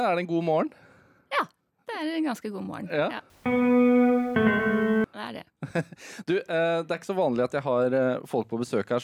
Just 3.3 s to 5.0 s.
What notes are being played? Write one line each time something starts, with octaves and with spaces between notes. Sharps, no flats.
B3
A3
G#3
A3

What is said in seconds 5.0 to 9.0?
det er det. Du, eh, det er ikke så vanlig at jeg har eh, folk på besøk her